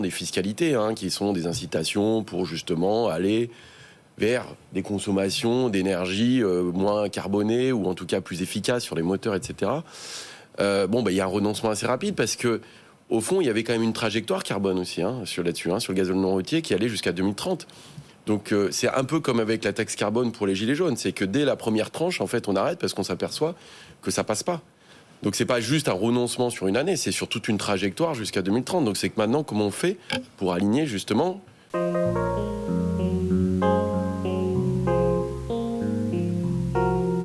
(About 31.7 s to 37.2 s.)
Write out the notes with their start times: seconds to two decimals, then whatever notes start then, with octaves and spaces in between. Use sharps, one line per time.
31.74 F3 C5 D#5
31.94 C5 D#5
32.05 A#1
32.16 A#4 C#5
32.37 G#3
32.68 F2
32.99 F#3
33.30 F#2
33.62 G#3 G#4 C5
33.93 F#2
34.25 F#3
34.55 C2
34.87 F3 G#4 C5
35.19 C2
35.50 A#3
35.81 G#2
36.13 F3
36.44 C2
36.75 F3 F#4 A#4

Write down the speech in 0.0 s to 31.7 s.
des fiscalités, hein, qui sont des incitations pour justement aller vers des consommations d'énergie euh, moins carbonées ou en tout cas plus efficaces sur les moteurs, etc. Euh, bon, bah, il y a un renoncement assez rapide parce que au fond, il y avait quand même une trajectoire carbone aussi hein, sur là-dessus, hein, sur le gazole non routier qui allait jusqu'à 2030. Donc euh, c'est un peu comme avec la taxe carbone pour les gilets jaunes, c'est que dès la première tranche, en fait, on arrête parce qu'on s'aperçoit que ça passe pas. Donc c'est pas juste un renoncement sur une année, c'est sur toute une trajectoire jusqu'à 2030. Donc c'est que maintenant, comment on fait pour aligner justement